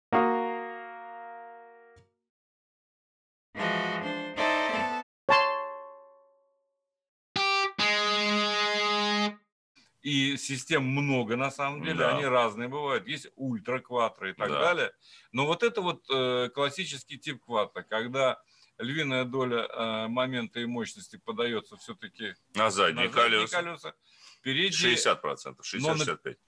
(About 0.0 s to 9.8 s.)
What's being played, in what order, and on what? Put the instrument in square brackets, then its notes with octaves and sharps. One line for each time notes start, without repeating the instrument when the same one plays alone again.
[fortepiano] A#3 F#4 F5 D#6
[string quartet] E3 F3 G#3 F#4 D#5
D4 C5
D#4 E4 A4 C5 D5 D#5
B3 A4 A5
[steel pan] C#5 A5 C6
[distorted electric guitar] G4
G#3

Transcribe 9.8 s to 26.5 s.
и систем много на самом деле, да. они разные бывают. Есть ультра-кватро и так да. далее. Но вот это вот э, классический тип кватро, когда львиная доля э, момента и мощности подается все-таки на задние, на задние колеса. колеса. Передние, 60%, 60-65%.